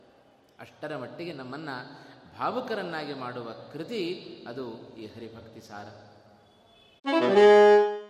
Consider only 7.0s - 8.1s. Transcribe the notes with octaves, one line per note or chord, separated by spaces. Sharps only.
C#4
E4
B2
G3
G#3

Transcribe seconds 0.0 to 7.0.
ಅಷ್ಟರ ಮಟ್ಟಿಗೆ ನಮ್ಮನ್ನು ಭಾವುಕರನ್ನಾಗಿ ಮಾಡುವ ಕೃತಿ ಅದು ಈ ಹರಿಭಕ್ತಿ ಸಾರ.